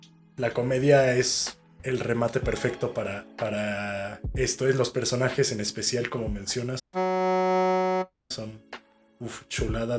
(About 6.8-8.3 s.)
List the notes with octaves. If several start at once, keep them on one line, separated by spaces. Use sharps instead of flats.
F#3